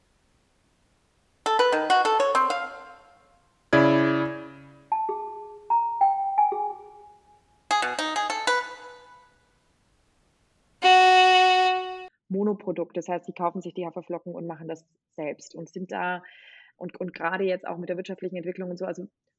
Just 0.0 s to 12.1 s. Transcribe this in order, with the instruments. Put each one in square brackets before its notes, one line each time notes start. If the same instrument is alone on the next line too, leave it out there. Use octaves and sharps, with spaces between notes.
[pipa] A4
B4
D#3
F#4
A4
C#5
C4
F5
[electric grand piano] C#3 E4 D5 G#6
[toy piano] A5
G#4
A#5
G5
G#5
G#4
[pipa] G#4
B2
D#4
G#4
A4
B4
[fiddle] F#4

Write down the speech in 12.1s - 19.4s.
Monoprodukt. Das heißt, sie kaufen sich die Haferflocken und machen das selbst und sind da und, und gerade jetzt auch mit der wirtschaftlichen Entwicklung und so, also